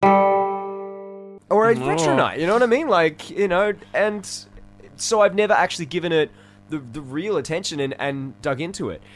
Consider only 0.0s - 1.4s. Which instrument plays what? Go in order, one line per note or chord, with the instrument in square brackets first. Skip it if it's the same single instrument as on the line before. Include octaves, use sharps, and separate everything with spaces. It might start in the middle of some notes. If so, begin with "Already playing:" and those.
[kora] G3 A4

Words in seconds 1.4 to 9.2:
or a retro night. You know what I mean? Like you know, and so I've never actually given it the the real attention and, and dug into it.